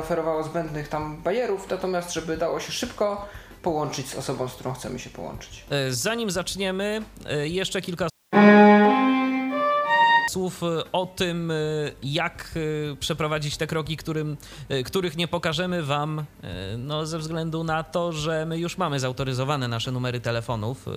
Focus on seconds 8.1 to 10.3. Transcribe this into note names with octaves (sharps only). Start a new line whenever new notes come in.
G#3
C4
D5
A#5